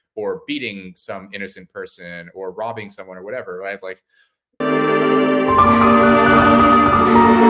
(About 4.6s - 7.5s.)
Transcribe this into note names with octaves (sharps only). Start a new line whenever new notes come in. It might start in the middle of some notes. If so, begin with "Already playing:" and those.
Already playing: D#3 A3 C4 G4 D5
C6
A#3 D4 G4 D5 D6
D#6
F#6
F#6
D#6
F#6
D#6
D#6
G3 A#3 D4 F#4 A4 D6
A#5